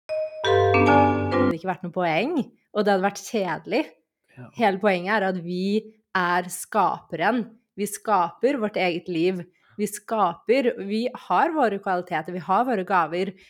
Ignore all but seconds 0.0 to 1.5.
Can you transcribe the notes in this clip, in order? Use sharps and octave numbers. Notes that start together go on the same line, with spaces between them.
D#5
G2 G4 A4 B4 F5 C6
F#2 B3 C#4 D4
F#2 D3 D4 D5 G#5 A5
G3 C4 D4 F4 B4 C5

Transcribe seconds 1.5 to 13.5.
det ikke vært noe poeng, og det hadde vært kjedelig. Ja. Hele poenget er at vi er skaperen. Vi skaper vårt eget liv. Vi skaper Vi har våre kvaliteter, vi har våre gaver,